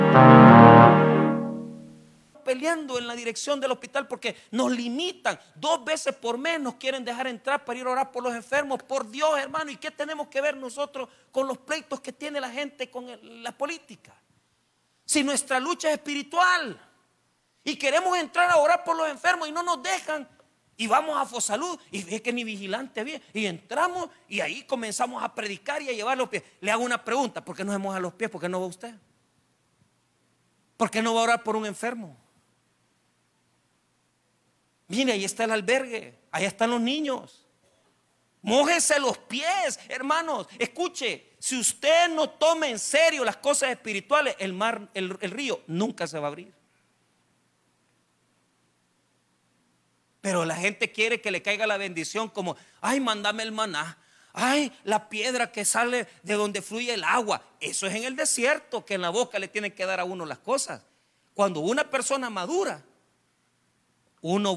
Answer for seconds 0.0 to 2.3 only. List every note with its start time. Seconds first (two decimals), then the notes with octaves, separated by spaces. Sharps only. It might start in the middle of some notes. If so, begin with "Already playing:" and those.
Already playing: D#3 G3 A#3 C#4
0.14 C3
0.49 A#2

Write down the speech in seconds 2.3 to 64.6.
peleando en la dirección del hospital porque nos limitan. Dos veces por mes nos quieren dejar entrar para ir a orar por los enfermos. Por Dios, hermano, ¿y qué tenemos que ver nosotros con los pleitos que tiene la gente con la política? Si nuestra lucha es espiritual y queremos entrar a orar por los enfermos y no nos dejan, y vamos a Fosalud y ve que ni vigilante bien. Y entramos y ahí comenzamos a predicar y a llevar los pies. Le hago una pregunta, ¿por qué no se moja los pies? ¿Por qué no va usted? ¿Por qué no va a orar por un enfermo? Mire, ahí está el albergue, ahí están los niños. Mójese los pies, hermanos. Escuche, si usted no toma en serio las cosas espirituales, el mar, el río nunca se va a abrir. Pero la gente quiere que le caiga la bendición como, ay, mándame el maná. Ay, la piedra que sale de donde fluye el agua. Eso es en el desierto, que en la boca le tienen que dar a uno las cosas. Cuando una persona madura, uno